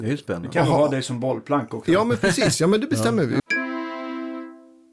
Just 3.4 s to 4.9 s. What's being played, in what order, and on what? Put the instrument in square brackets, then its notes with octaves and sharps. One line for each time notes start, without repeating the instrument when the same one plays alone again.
[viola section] C4 E4 [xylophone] G#6 D7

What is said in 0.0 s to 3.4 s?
Det är ju spännande. Kan vi Aha. ha dig som bollplank också? Ja men precis, ja men det bestämmer vi.